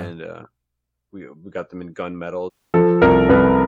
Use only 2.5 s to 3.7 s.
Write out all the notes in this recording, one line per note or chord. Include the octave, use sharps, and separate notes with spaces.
F3 A4
C2 A#4
C2 B4